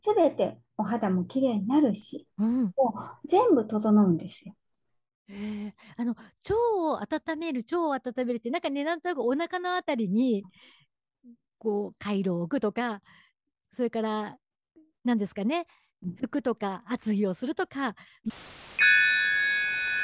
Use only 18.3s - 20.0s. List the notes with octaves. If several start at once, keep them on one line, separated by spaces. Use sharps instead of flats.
F#6 G#6 A6 C#7 D#7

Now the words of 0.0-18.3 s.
すべてお肌も綺麗になるしうん。全部整うんですよへえあの、腸を温める、腸を温めるって、なんかね、なんとなくお腹のあたりに、こう、回路を置くとか、それから、何ですかねうん、服とか厚着をするとか、うん。